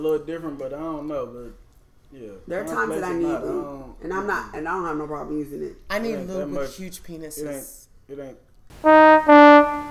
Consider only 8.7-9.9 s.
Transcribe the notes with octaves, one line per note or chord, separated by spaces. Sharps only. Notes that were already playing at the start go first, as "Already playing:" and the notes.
D#4
D4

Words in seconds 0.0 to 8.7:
little different, but I don't know. But yeah, there are times that I need not, lube, don't- and I'm not, and I don't have no problem using it. I need ain't that lube with much. huge It ain't. penises. It ain't.